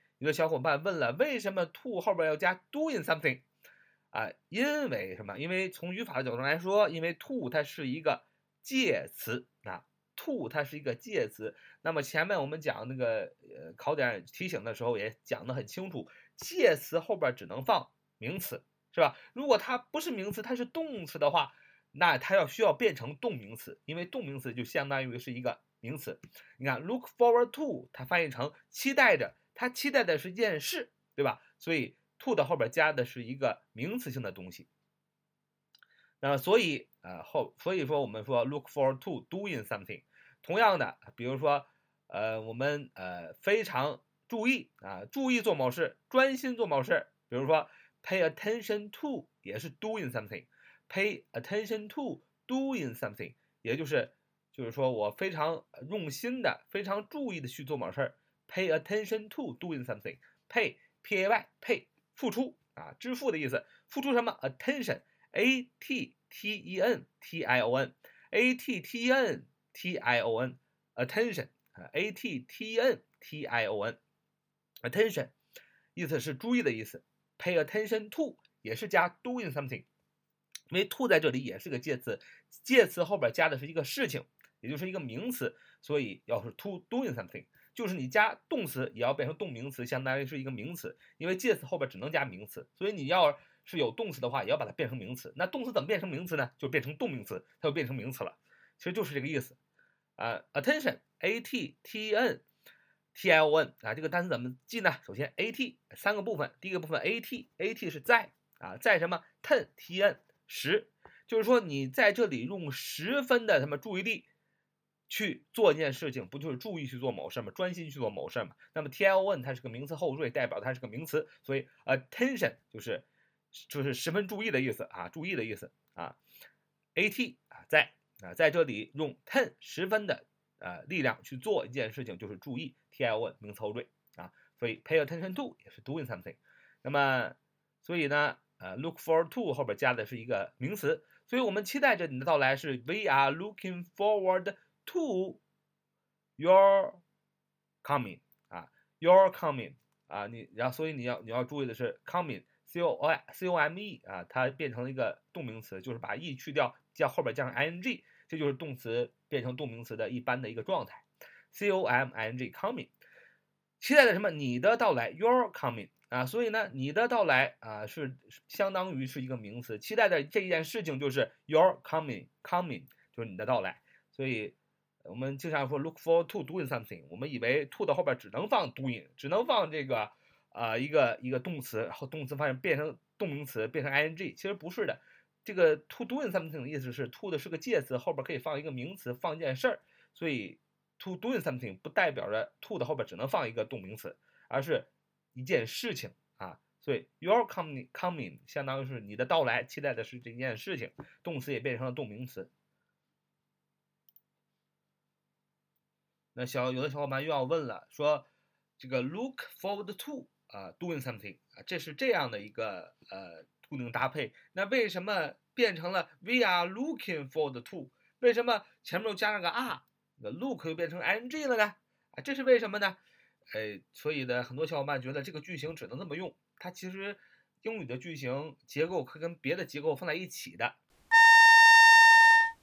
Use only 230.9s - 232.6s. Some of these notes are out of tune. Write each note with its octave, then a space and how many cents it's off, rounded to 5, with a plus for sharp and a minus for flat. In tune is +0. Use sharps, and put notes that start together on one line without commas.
A#5 -40